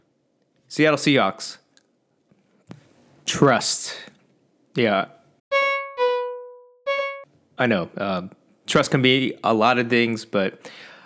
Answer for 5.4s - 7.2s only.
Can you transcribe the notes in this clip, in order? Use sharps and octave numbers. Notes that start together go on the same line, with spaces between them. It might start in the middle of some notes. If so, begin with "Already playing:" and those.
C#5
B4
C#5